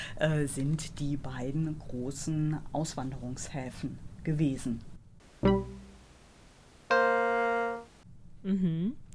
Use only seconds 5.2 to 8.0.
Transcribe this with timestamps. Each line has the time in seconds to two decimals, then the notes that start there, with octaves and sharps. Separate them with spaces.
5.43 B1 G3 B5
6.91 A#3 C5